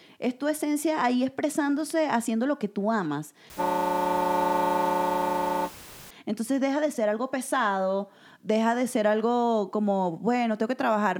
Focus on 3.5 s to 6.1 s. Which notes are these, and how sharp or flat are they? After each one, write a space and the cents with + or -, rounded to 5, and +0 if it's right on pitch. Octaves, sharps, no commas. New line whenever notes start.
F#3 -35 A3 -40 D4 +0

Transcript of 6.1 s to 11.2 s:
Entonces deja de ser algo pesado, deja de ser algo como, bueno, tengo que trabajar.